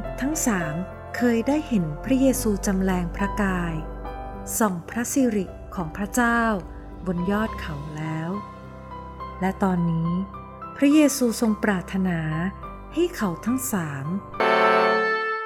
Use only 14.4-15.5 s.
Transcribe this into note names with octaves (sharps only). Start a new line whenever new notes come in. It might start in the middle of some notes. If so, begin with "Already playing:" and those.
Already playing: C3 F#3 A3 A4